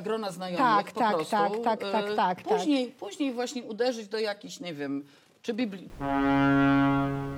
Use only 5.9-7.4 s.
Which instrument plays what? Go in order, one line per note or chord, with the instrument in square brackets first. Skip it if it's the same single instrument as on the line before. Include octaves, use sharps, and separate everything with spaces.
[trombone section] C#3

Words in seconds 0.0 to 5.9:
grona znajomych Tak, po tak, prostu. tak, tak, tak, E, tak, tak. Później, później właśnie uderzyć do jakichś, nie wiem, czy, bibli-